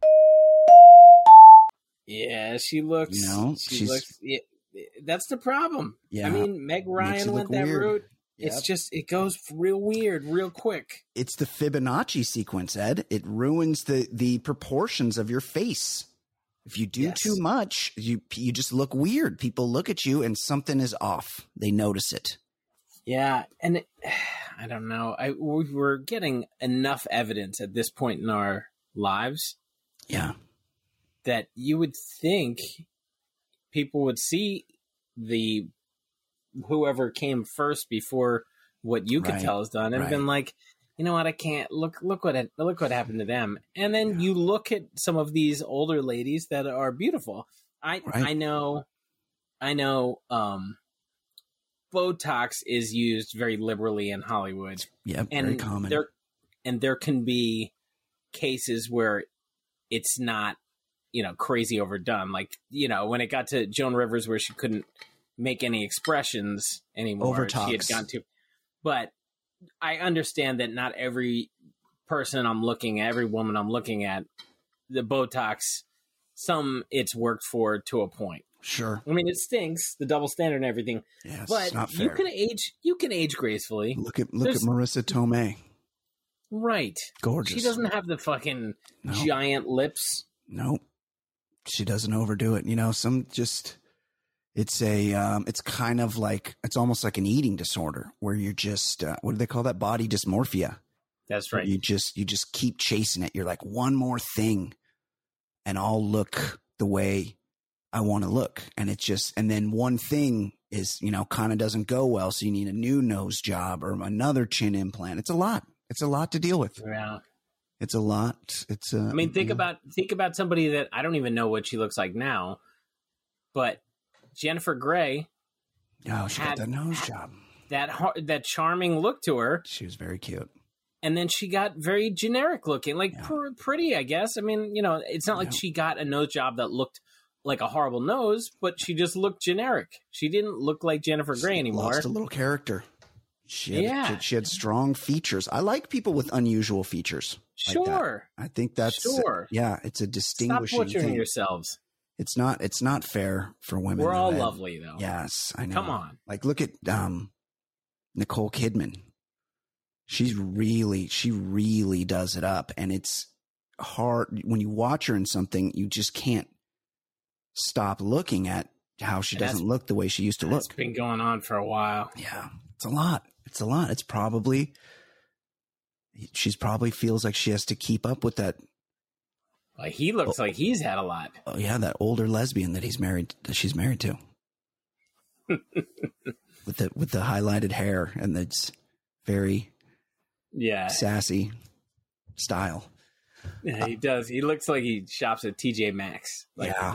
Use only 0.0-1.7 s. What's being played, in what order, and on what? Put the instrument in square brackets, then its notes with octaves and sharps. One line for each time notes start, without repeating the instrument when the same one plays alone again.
[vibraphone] D#5
F5
A5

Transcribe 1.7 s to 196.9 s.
Yeah, she looks. You know, she she's, looks. Yeah, that's the problem. Yeah, I mean, Meg Ryan went that weird. route. Yep. It's just it goes real weird, real quick. It's the Fibonacci sequence, Ed. It ruins the the proportions of your face. If you do yes. too much, you you just look weird. People look at you and something is off. They notice it. Yeah, and it, I don't know. I we're getting enough evidence at this point in our lives. Yeah, that you would think people would see the whoever came first before what you could right. tell is done and right. been like, you know what? I can't look. Look what it, look what happened to them. And then yeah. you look at some of these older ladies that are beautiful. I right. I know, I know. Um, Botox is used very liberally in Hollywood. Yeah, and very common. There, and there can be cases where it's not, you know, crazy overdone. Like you know, when it got to Joan Rivers, where she couldn't make any expressions anymore, Overtalks. she had gone to. But I understand that not every person I'm looking at, every woman I'm looking at, the Botox, some it's worked for to a point. Sure. I mean, it stinks the double standard and everything. Yeah, but you can age. You can age gracefully. Look at look There's, at Marisa Tomei. Right. Gorgeous. She doesn't have the fucking giant lips. Nope. She doesn't overdo it. You know, some just it's a, um, it's kind of like, it's almost like an eating disorder where you're just, uh, what do they call that? Body dysmorphia. That's right. You just you just keep chasing it. You're like one more thing, and I'll look the way I want to look. And it's just and then one thing is you know kind of doesn't go well, so you need a new nose job or another chin implant. It's a lot. It's a lot to deal with. Yeah. It's a lot. It's a, I mean, think yeah. about think about somebody that I don't even know what she looks like now, but Jennifer Grey. Oh, she had, got that nose job. That that charming look to her. She was very cute and then she got very generic looking, like yeah. pr- pretty, I guess. I mean, you know, it's not like she got a nose job that looked like a horrible nose, but she just looked generic. She didn't look like Jennifer Grey anymore. Lost a little character. She had, yeah. she, she, had strong features. I like people with unusual features. Sure. Like I think that's sure. Yeah, it's a distinguishing. Stop butchering thing. yourselves. It's not. It's not fair for women. We're all lovely, though. Yes, I know. Come on. Like, look at um, Nicole Kidman she's really she really does it up and it's hard when you watch her in something you just can't stop looking at how she doesn't look the way she used to look. It's been going on for a while. Yeah. It's a lot. It's a lot. It's probably she's probably feels like she has to keep up with that like he looks oh, like he's had a lot. Oh yeah, that older lesbian that he's married that she's married to. with the with the highlighted hair and it's very yeah, sassy style. Yeah, he does. He looks like he shops at TJ Maxx, like yeah.